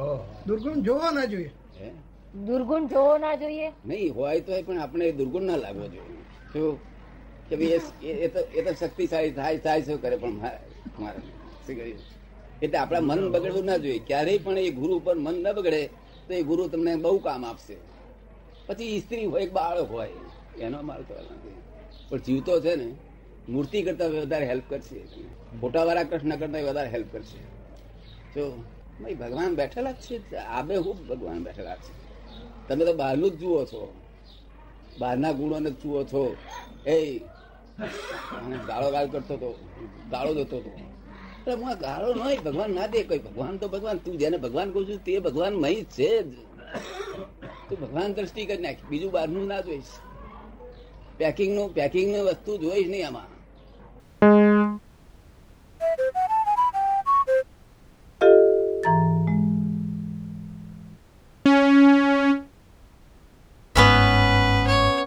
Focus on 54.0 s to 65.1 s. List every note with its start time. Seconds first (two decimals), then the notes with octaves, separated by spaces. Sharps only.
54.22 G#3
55.81 E5
55.98 C5
56.15 F#5
56.29 A5
56.46 G#5
56.57 B5
56.74 G5
57.06 C#6
57.27 C5
58.21 F4 G4 A4 D#5 F5
58.83 G#2 E3 A#5 A6
59.27 G#3
61.46 C#4
63.75 G1 G#2 B3 C#4 B4 E5
64.67 C#5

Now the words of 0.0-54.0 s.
દુર્ગુણ જોવો ના જોઈએ. હે? દુર્ગુણ જોવો ના જોઈએ? નહીં હોય તો પણ આપણે દુર્ગુણ ના લાગવો જોઈએ. શું? કે ભાઈ એ- એ તો શક્તિશાળી થાય થાય શું કરે પણ મારે મારે શું કર્યું એટલે આપણા મન બગડવું ના જોઈએ. ક્યારેય પણ એ ગુરુ ઉપર મન ન બગડે તો એ ગુરુ તમને બહુ કામ આપશે. પછી સ્ત્રી હોય એક બાળક હોય એનો મારો તો નથી પણ જીવતો છે ને મૂર્તિ કરતા વધારે હેલ્પ કરશે. ફોટા વાળા કૃષ્ણ કરતા વધારે હેલ્પ કરશે. જો ભગવાન બેઠેલા છે. આબે હું ભગવાન બેઠેલા છે. તમે તો બહારનું જ જુઓ છો. બહારના ગુણોને જુઓ છો. એ ગાળો ગાળ કરતો હતો ગાળો દેતો હતો એટલે હું ગાળો નહીં ભગવાન ના દે. કોઈ ભગવાન તો ભગવાન. તું જેને ભગવાન કહું છું, તે ભગવાન મહી છે જ. તું ભગવાન દ્રષ્ટિ કરી નાખ. બીજું બહારનું ના જોઈશ. પેકિંગનું પેકિંગની વસ્તુ જોઈશ નહીં આમાં.